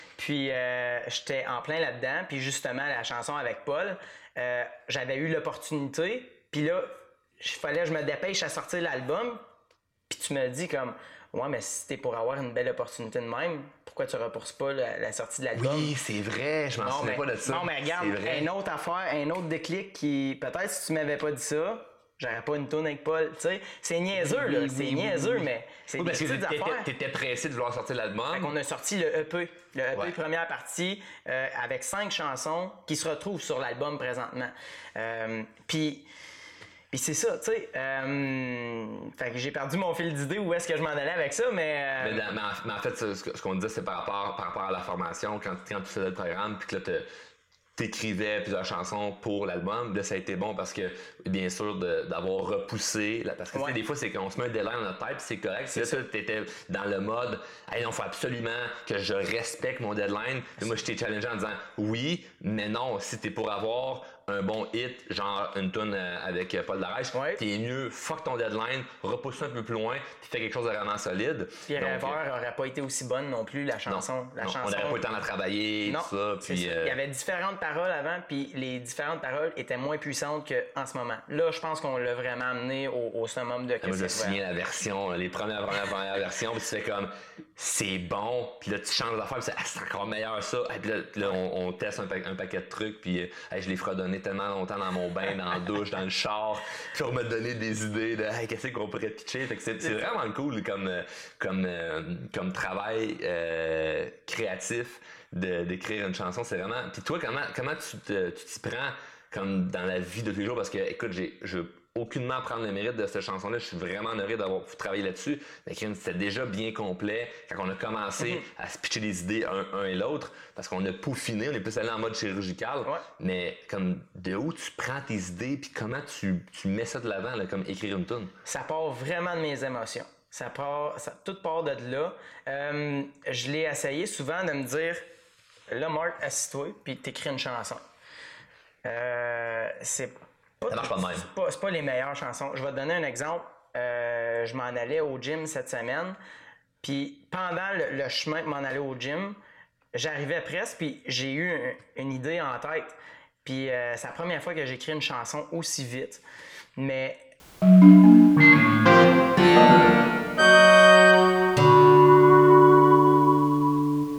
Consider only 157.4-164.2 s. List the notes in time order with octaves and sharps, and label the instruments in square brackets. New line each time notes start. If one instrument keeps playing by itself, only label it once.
[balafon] F#3
D4
A#3
[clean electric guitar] D#3 D4
A2 C#5
[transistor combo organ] F3 C4 [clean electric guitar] G4 A#4 G5
[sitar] D3 A3 [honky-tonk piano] F3
[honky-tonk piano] A#3 B3 D#5
E3 F3 F6
A#3
[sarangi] F#3 [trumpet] D#5 [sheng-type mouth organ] G6
[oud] D3 [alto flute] F#4 [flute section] B5 C#6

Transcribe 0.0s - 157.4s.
Puis euh, j'étais en plein là-dedans. Puis justement, la chanson avec Paul, euh, j'avais eu l'opportunité. Puis là, il fallait que je me dépêche à sortir l'album. Puis tu me dis comme, Ouais, mais si c'était pour avoir une belle opportunité de même, pourquoi tu repousses pas la, sortie de l'album? Oui, c'est vrai, je m'en souviens pas de ça. Non, mais regarde, une autre affaire, un autre déclic qui, peut-être si tu m'avais pas dit ça, j'aurais pas une tourne avec Paul. Tu sais, c'est niaiseux, là. c'est niaiseux, mais c'est oui, des petites affaires. T'étais pressé de vouloir sortir l'album. On a sorti le EP. Le EP première partie euh, avec cinq chansons qui se retrouvent sur l'album présentement. Euh, puis Puis c'est ça, tu sais. Euh, fait que j'ai perdu mon fil d'idée où est-ce que je m'en allais avec ça, mais. Euh, mais, en, fait, ce, qu'on disait, c'est par rapport, par rapport à la formation, quand, quand tu faisais le programme, puis que là, t'écrivais plusieurs chansons pour l'album. Là, ça a été bon parce que, bien sûr, d'avoir repoussé. parce que des fois, c'est qu'on se met un délai dans notre tête, c'est correct. C'est ça, t'étais dans le mode, hey, il faut absolument que je respecte mon deadline. Et moi, je t'ai challengé en disant, oui, mais non, si t'es pour avoir un bon hit, genre une tune euh, avec euh, Paul Darèche, ouais. t'es mieux, fuck ton deadline, repousse un peu plus loin, puis fais quelque chose de vraiment solide. Puis Rêveur n'aurait pas été aussi bonne non plus, la chanson. la chanson. On n'aurait pas eu le temps de travailler, tout ça. Puis, euh, Il y avait différentes paroles avant, puis les différentes paroles étaient moins puissantes qu'en ce moment. Là, je pense qu'on l'a vraiment amené au, summum de Moi, j'ai signé la version, les premières, premières, premières versions, puis tu fais comme, c'est bon, puis là, tu changes l'affaire, puis ah, c'est encore meilleur ça. Et puis là, on, teste un, paquet de trucs, puis je les fredonne tellement longtemps dans mon bain, dans la douche, dans le char, pour me donner des idées de qu'est-ce qu'on pourrait pitcher? c'est, vraiment cool comme, euh, comme, euh, comme travail euh, créatif d'écrire une chanson. C'est vraiment. Puis toi, comment, comment tu, tu t'y prends comme dans la vie de tous les jours? Parce que, écoute, j'ai, je aucunement prendre le mérite de cette chanson-là. Je suis vraiment heureux d'avoir travaillé là-dessus. C'était déjà bien complet quand on a commencé mhm. à se pitcher des idées un, et l'autre, parce qu'on a peaufiné, on est plus allé en mode chirurgical. Mais comme de où tu prends tes idées, puis comment tu, mets ça de l'avant, comme écrire une tune? Ça part vraiment de mes émotions. Ça part, ça, tout part de là. Euh, je l'ai essayé souvent de me dire, là, Marc, assis-toi, puis t'écris une chanson. Euh, c'est pas, ça marche pas même. C'est pas, les meilleures chansons. Je vais te donner un exemple. Euh, je m'en allais au gym cette semaine. Puis pendant le, chemin de m'en aller au gym, j'arrivais presque, puis j'ai eu une idée en tête. Puis euh, c'est la première fois que j'écris une chanson aussi vite. Mais